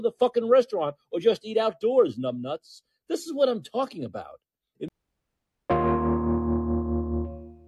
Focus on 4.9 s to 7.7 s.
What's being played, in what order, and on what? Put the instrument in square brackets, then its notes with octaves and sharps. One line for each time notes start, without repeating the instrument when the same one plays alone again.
[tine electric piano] D#2 A#3 F4 C#5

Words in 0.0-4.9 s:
the fucking restaurant or just eat outdoors, numbnuts. This is what I'm talking about. It